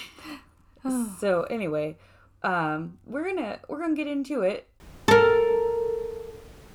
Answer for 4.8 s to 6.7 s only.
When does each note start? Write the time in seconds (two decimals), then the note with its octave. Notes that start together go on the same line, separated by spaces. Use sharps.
5.08 A4 A#4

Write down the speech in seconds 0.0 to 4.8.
so anyway, um, we're gonna we're gonna get into it.